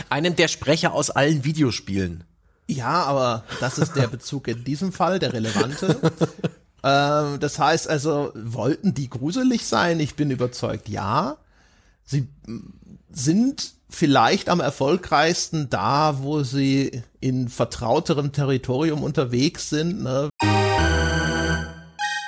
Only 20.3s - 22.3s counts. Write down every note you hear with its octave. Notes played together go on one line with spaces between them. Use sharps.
G#2 D#4 G4 G5 A#5 D#7
D#2 E3 F#6 G6
G#5 G6 A#6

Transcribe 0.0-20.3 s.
Einen der Sprecher aus allen Videospielen. Ja, aber das ist der Bezug in diesem Fall, der relevante. ähm, das heißt also, wollten die gruselig sein? Ich bin überzeugt, ja. Sie sind vielleicht am erfolgreichsten da, wo sie in vertrauterem Territorium unterwegs sind, ne?